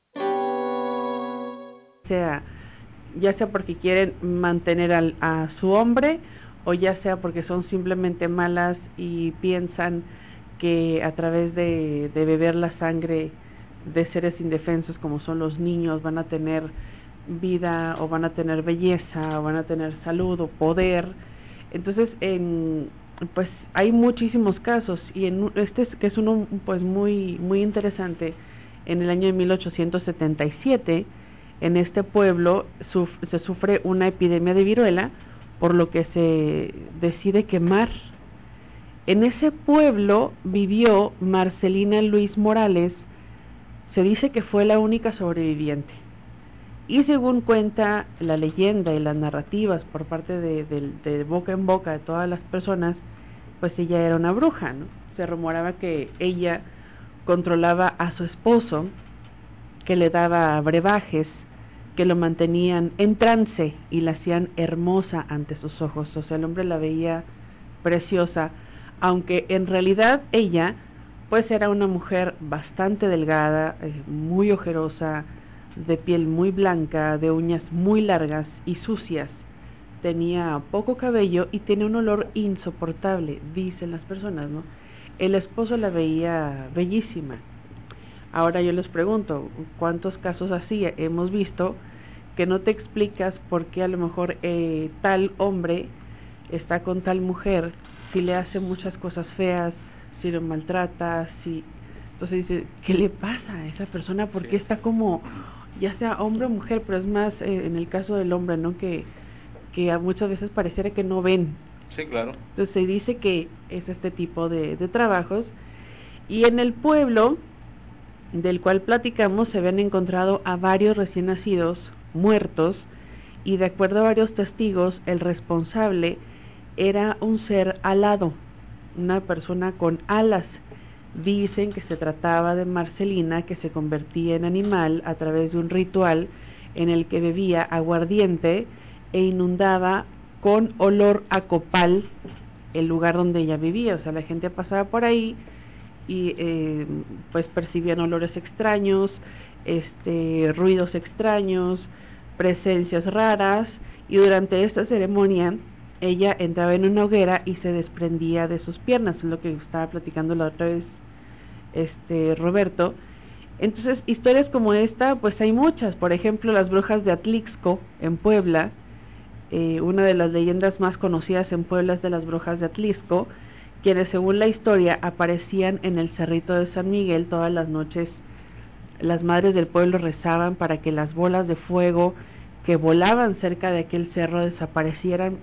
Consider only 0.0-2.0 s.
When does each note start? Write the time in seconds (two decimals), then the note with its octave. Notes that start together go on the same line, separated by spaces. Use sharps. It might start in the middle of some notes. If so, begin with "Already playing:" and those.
0.16 C3 B3 D4 G4 B4 C#5